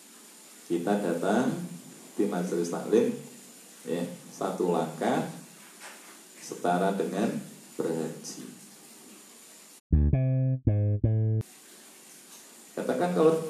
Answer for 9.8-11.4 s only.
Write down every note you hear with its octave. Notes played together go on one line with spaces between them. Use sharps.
D2
C3
G#2
A2